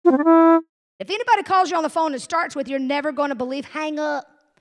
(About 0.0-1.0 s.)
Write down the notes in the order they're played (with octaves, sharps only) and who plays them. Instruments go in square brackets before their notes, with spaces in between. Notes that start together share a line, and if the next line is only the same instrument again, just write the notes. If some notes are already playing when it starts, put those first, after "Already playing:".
[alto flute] F4
C4
D4
E4